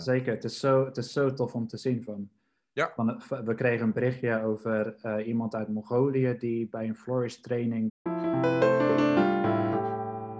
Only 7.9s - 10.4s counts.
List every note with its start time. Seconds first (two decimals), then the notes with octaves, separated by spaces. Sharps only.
8.06 F3 E4
8.24 E4
8.33 C3
8.44 B4
8.61 A3 C5
8.80 D4
8.89 A3
8.98 D4
9.17 G3 F4
9.44 A2 E4
9.73 A2 G4